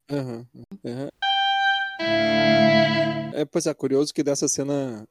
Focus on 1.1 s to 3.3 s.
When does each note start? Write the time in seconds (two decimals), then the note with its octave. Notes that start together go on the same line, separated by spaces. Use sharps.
1.23 G5
1.99 D2 A2 E4 F5